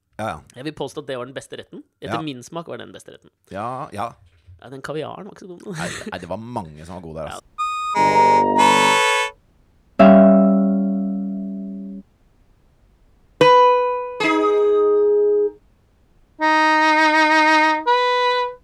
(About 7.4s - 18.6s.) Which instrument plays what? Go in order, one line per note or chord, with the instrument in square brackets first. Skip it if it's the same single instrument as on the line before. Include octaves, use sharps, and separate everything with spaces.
[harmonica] D#6
[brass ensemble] G1 A#5 [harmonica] G#3
[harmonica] A4 B4 C#5
[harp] G3 C#4 E5 F5
[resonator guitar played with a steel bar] B4
[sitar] D#4 G#4
[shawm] D#4
B4